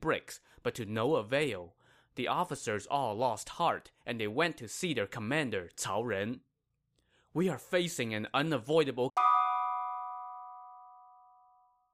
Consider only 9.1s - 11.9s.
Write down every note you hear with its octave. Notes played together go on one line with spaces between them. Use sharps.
F#5 B5 D6 D#6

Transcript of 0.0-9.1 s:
bricks, but to no avail. The officers all lost heart, and they went to see their commander, Cao Ren. We are facing an unavoidable